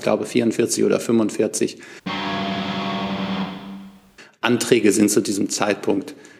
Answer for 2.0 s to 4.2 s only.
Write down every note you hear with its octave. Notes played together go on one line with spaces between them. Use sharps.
G2 F#3